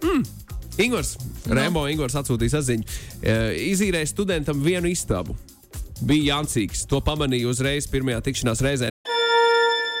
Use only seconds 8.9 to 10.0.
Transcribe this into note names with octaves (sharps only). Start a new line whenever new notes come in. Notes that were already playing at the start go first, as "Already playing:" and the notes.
A#4 A6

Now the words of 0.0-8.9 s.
Mm. Ingūns, Remo Ingūns atsūtīja saziņu. E, izīrēja studentam vienu istabu. Bija Jansīgs. To pamanīju uzreiz pirmajā tikšanās reizē.